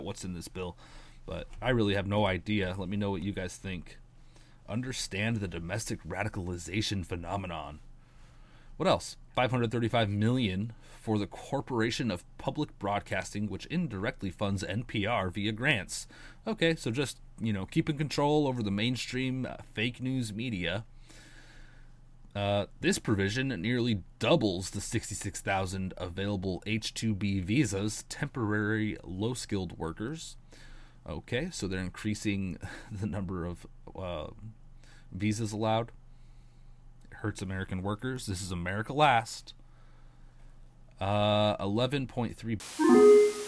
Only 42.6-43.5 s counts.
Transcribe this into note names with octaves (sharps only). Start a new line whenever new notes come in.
D#4
F4
B3
G#4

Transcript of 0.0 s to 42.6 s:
what's in this bill. But I really have no idea. Let me know what you guys think. Understand the domestic radicalization phenomenon. What else? 535 million for the Corporation of Public Broadcasting, which indirectly funds NPR via grants. Okay, so just, you know, keeping control over the mainstream uh, fake news media. Uh, this provision nearly doubles the 66,000 available H 2B visas, temporary low skilled workers. Okay, so they're increasing the number of uh, visas allowed It hurts American workers. This is America last. Uh, 11.3